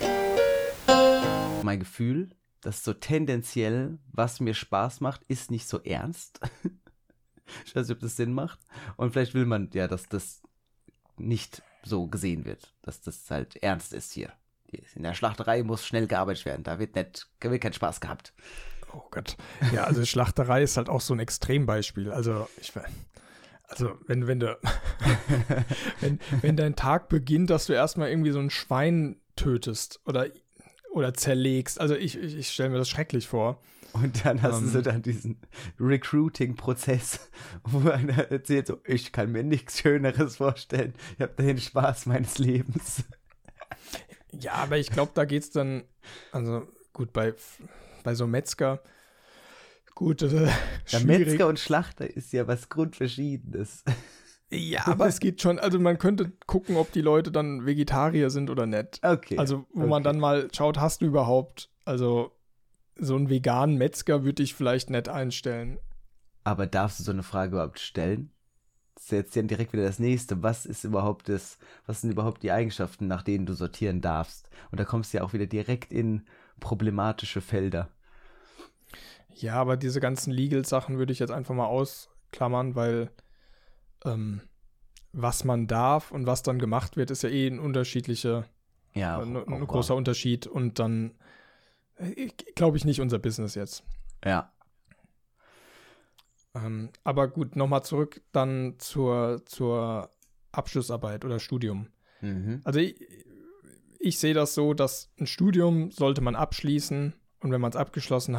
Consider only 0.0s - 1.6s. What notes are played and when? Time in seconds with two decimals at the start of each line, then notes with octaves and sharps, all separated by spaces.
0.01 G3 A#3 G4
0.37 A#4 B4 C#5
0.89 A#3 C4 C5
1.22 G#2 D#3